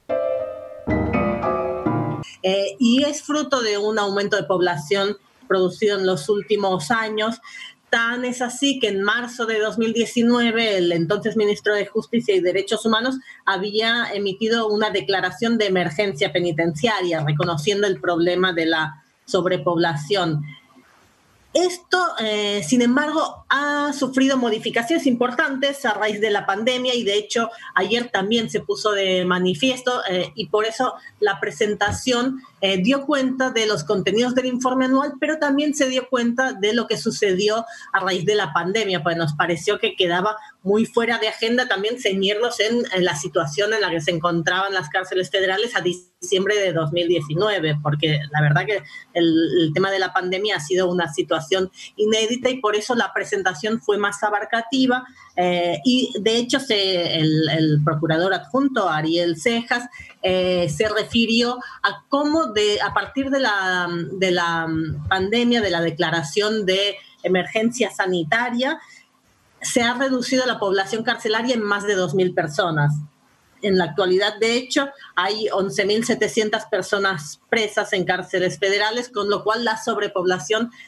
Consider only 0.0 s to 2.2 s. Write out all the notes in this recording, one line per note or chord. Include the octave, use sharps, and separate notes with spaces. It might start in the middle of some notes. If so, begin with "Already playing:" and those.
C5 D5 E5
D#5
D#1 D#2 G#2 D#5 B6
C#2 F3 D5 D#6 C#7 D#7
F#4 C5 E5 G#5 D6 D#6
A#2 D3 D#3 F5 B5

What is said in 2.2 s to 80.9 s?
eh, y es fruto de un aumento de población producido en los últimos años. Tan es así que en marzo de 2019 el entonces ministro de Justicia y Derechos Humanos había emitido una declaración de emergencia penitenciaria reconociendo el problema de la sobrepoblación. Esto, eh, sin embargo, ha sufrido modificaciones importantes a raíz de la pandemia y de hecho ayer también se puso de manifiesto eh, y por eso la presentación eh, dio cuenta de los contenidos del informe anual, pero también se dio cuenta de lo que sucedió a raíz de la pandemia, pues nos pareció que quedaba muy fuera de agenda también ceñirnos en, la situación en la que se encontraban las cárceles federales a diciembre de 2019, porque la verdad que el, tema de la pandemia ha sido una situación inédita y por eso la presentación fue más abarcativa eh, y de hecho el, procurador adjunto Ariel Cejas eh, se refirió a cómo a partir de la, de la pandemia, de la declaración de emergencia sanitaria, se ha reducido la población carcelaria en más de 2.000 personas. En la actualidad, de hecho, hay 11.700 personas presas en cárceles federales, con lo cual la sobrepoblación